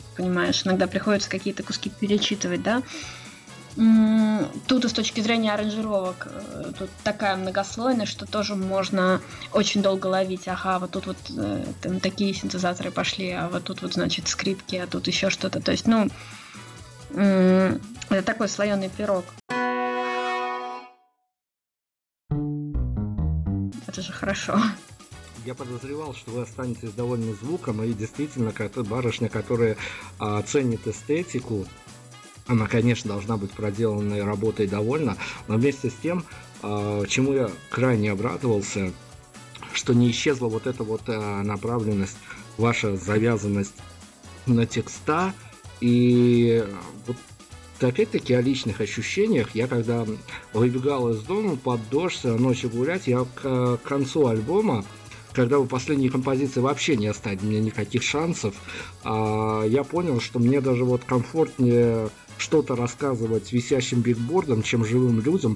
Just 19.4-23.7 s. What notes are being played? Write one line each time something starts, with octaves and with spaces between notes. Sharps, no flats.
B3 F#4
D3
B1
G#2
D#2
G2